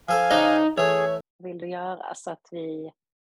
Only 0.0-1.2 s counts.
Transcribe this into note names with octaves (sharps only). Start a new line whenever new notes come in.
F3 A4 C5 F5 G#5
C#3 D4 D#4 C5 D#5
E3 A3 G#4 C#5